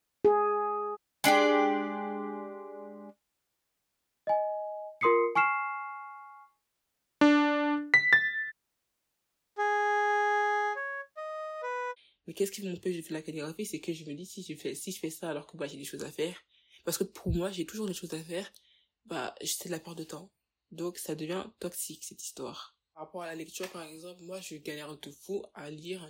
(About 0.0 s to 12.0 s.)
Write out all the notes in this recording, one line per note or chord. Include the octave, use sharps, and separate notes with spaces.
G#4
G#3 D4 G4 D5
D#5 G#5
F4 A#4 C6 D#6 C7 C#7
G#5 C#6 F6 C7 E7
D4
B6
A6
G#4
C#5
D#5
B4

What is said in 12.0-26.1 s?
Mais qu'est-ce qui m'empêche de faire la calligraphie? C'est que je me dis si je fais si je fais ça alors que bah j'ai des choses à faire. Parce que pour moi j'ai toujours des choses à faire bah c'est de la perte de temps. Donc ça devient toxique cette histoire. Par rapport à la lecture par exemple moi je galère de fou à lire un